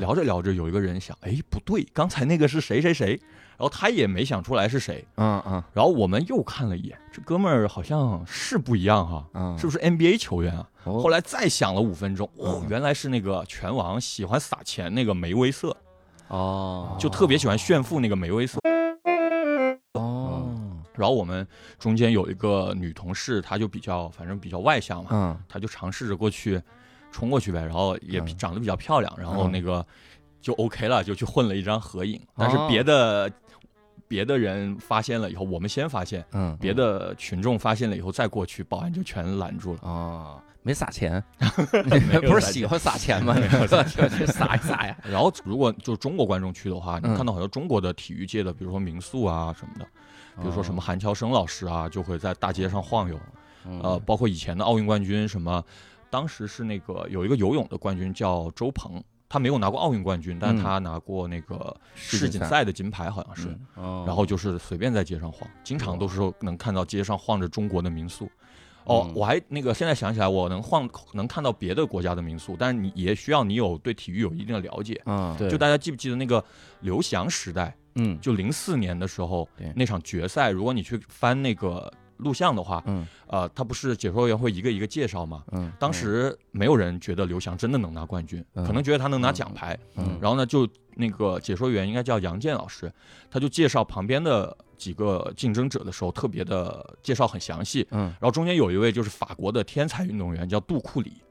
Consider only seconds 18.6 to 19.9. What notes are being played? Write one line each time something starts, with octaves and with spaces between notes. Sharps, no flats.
E4
F4
E4
E4
D4
C4